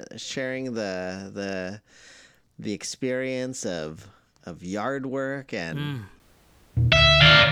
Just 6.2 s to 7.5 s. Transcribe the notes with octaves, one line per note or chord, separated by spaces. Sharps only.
E2 A#2
D2 E5
D#3 D5 F5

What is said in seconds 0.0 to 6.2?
sharing the the the experience of of yard work and Mm.